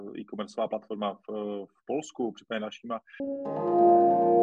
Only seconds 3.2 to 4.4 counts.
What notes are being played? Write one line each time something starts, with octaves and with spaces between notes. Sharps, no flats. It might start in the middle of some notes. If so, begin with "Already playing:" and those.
Already playing: C#4
D#3 G#3
F3
F3
A#2
C#3
D#3
F3
F3